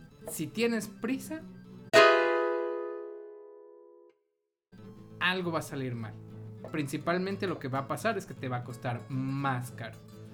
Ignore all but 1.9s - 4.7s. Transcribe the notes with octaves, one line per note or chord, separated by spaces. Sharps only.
F4 G4 G#4 B4 D#5 E5